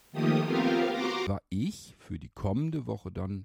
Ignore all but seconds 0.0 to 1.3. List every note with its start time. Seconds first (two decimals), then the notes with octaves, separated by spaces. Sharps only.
0.12 D#3 F3 A3 A#3 G4 D#6
0.44 B3 C4 F4 G4 A#4 F5
0.90 F#4 A#5 C6 D6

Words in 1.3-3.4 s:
war ich für die kommende Woche dann